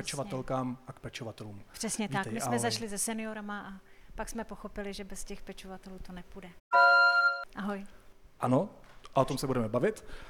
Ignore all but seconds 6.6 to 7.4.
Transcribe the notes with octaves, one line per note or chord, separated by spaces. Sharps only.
C#5 F5 B5 F6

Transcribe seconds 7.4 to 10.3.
Ahoj. Ano, a o tom se budeme bavit.